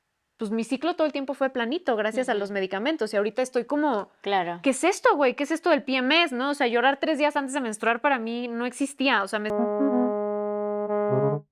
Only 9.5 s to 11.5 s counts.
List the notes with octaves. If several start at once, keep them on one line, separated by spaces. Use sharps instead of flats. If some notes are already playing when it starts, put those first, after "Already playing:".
Already playing: G#3
A#3
C#4
B3
G#3
C3
C#3
D3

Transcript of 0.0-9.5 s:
pues mi ciclo todo el tiempo fue planito gracias a los medicamentos y ahorita estoy como, claro. ¿qué es esto, güey? ¿Qué es esto del PMS, no? O sea, llorar tres días antes de menstruar para mí no existía, o sea, me